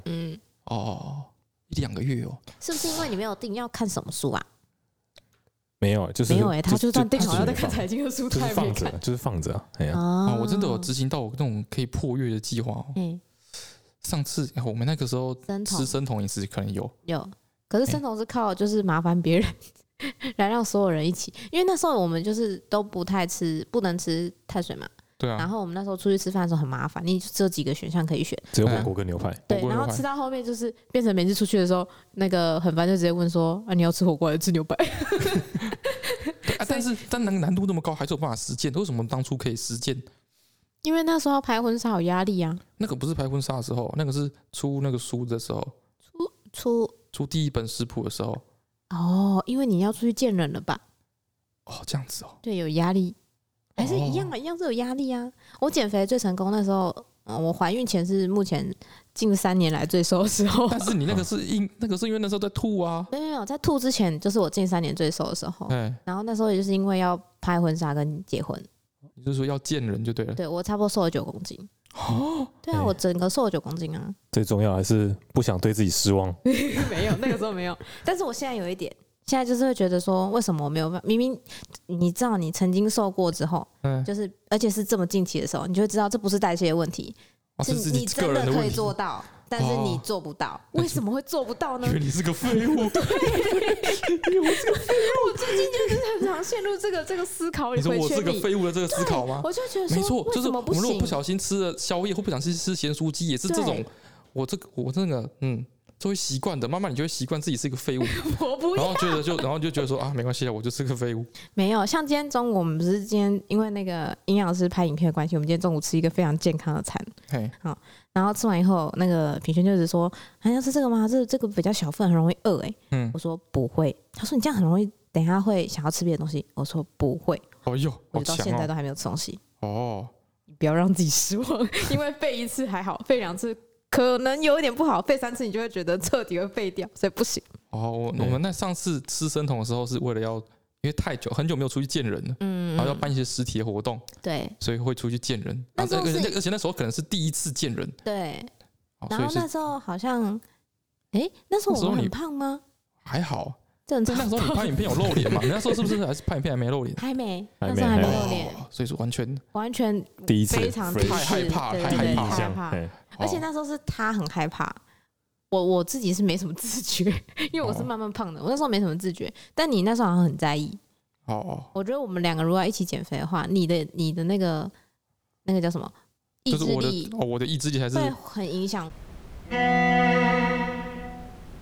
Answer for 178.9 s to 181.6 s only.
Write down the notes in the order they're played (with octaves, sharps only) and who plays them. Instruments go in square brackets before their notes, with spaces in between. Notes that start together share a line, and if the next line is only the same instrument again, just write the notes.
[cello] F3 B3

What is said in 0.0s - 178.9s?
嗯，哦，一两个月哦，是不是因为你没有定要看什么书啊？没有，就是没有哎，他就算定好要在看财经的书，他也没看，就是放着。哎呀，啊，我真的有执行到我那种可以破月的计划。嗯，上次我们那个时候吃生酮饮食可能有有，可是生酮是靠就是麻烦别人来让所有人一起，因为那时候我们就是都不太吃，不能吃碳水嘛。对啊。然后我们那时候出去吃饭的时候很麻烦，你只有几个选项可以选，只有火锅跟牛排。对，然后吃到后面就是变成每次出去的时候，那个很烦就直接问说啊，你要吃火锅还是吃牛排？但是，但难难度那么高，还是有办法实践。为什么当初可以实践？因为那时候要拍婚纱有压力啊。那个不是拍婚纱的时候，那个是出那个书的时候，出出出第一本食谱的时候。哦，因为你要出去见人了吧？哦，这样子哦。对，有压力，还是一样啊，一样是有压力啊。我减肥最成功那时候，嗯，我怀孕前是目前。近三年来最瘦的时候，但是你那个是因 那个是因为那时候在吐啊，没有没有在吐之前就是我近三年最瘦的时候，对，然后那时候也就是因为要拍婚纱跟结婚，你就说要见人就对了，对我差不多瘦了九公斤，哦，对啊，我整个瘦了九公斤啊，最重要还是不想对自己失望，没有那个时候没有，但是我现在有一点，现在就是会觉得说为什么我没有办法，明明你知道你曾经瘦过之后，嗯，就是而且是这么近期的时候，你就会知道这不是代谢的问题。是你真的可以做到，但是你做不到，为什么会做不到呢？因为你是个废物。对，我是个废物。我最近就是很常陷入这个这个思考里。你说我是个废物的这个思考吗？我就觉得没错，就是我们如果不小心吃了宵夜，或不小心吃咸酥鸡，也是这种。我这个我这个嗯。就会习惯的，慢慢你就会习惯自己是一个废物，我不要，然后觉得就，然后就觉得说啊，没关系啊，我就是个废物。没有，像今天中午我们不是今天因为那个营养师拍影片的关系，我们今天中午吃一个非常健康的餐。嘿，好，然后吃完以后，那个品轩就是说，还要吃这个吗？这这个比较小份，很容易饿。哎，嗯，我说不会。他说你这样很容易，等一下会想要吃别的东西。我说不会。哦哟，我到现在都还没有吃东西。哦，你不要让自己失望， 因为废一次还好，废两次。可能有一点不好，废三次你就会觉得彻底会废掉，所以不行。哦，我我们那上次吃生酮的时候，是为了要，因为太久很久没有出去见人了，嗯，然后要办一些实体的活动，对，所以会出去见人。而且而且那时候可能是第一次见人，对。然后那时候好像，哎，那时候我们很胖吗？还好，正常。那时候你拍影片有露脸吗？那时候是不是还是拍影片还没露脸？还没，那时候还没露脸，所以说完全完全第一次，非常太害怕，太害怕。而且那时候是他很害怕，我我自己是没什么自觉，因为我是慢慢胖的，我那时候没什么自觉，但你那时候好像很在意。哦，我觉得我们两个如果要一起减肥的话，你的你的那个那个叫什么？意志力哦，我的意志力还是会很影响。